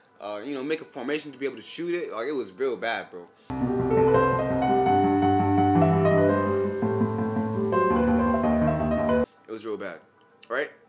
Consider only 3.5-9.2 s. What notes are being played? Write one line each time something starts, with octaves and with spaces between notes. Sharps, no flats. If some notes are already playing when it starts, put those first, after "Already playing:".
Already playing: C2
B2
G4
C2
A4
C2
B4
C2 C5
C2
D#5
C2
F#5
G3
G2 F#5
G2
G2 F#5
G2
G2 F#5
E3
E5
G3
D#5
G2
B4
G3 C5
G3
G3
A2
A2
A2
A2
G3
F#3 C5
D#2
B4
D#2
C5
D#2
E5
D#2 D#5
D#3
E5
D#2 E5
D#5
D#2
B4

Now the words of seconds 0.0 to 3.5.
uh, you know, make a formation to be able to shoot it. Like it was real bad, bro.